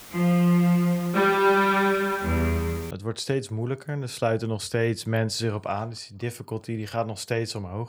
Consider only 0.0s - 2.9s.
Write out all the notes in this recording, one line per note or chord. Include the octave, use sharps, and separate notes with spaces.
F3
G3
E2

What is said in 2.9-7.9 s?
Het wordt steeds moeilijker, er sluiten nog steeds mensen zich op aan, dus die difficulty die gaat nog steeds omhoog.